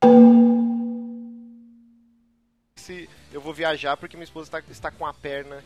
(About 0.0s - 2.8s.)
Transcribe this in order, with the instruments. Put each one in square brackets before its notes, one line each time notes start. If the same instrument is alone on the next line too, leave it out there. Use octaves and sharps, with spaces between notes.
[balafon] A#3 B4 G5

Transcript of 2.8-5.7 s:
se eu vou viajar porque minha esposa está, está com a perna